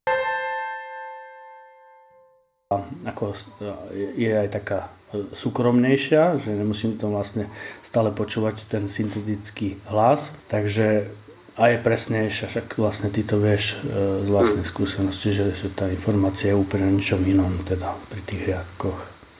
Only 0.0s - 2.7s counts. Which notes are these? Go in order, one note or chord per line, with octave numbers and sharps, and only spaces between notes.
C5 A5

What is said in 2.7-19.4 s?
ako e, je aj taká e, súkromnejšia, že nemusím to vlastne stále počúvať ten syntetický hlas, takže a je presnejšia, však vlastne ty to vieš z vlastnej skúsenosti, že, že tá informácia je úplne ničom inom teda pri tých riadkoch.